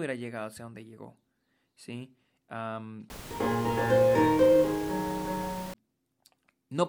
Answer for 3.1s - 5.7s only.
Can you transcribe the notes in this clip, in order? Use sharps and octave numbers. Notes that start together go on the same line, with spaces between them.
A#4
A#2 G#4
A#4
A#2
C5
D#3 A#4
C5
D#3
G#4
F#3
F#3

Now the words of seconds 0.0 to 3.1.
hubiera llegado hacia donde llegó. ¿Sí?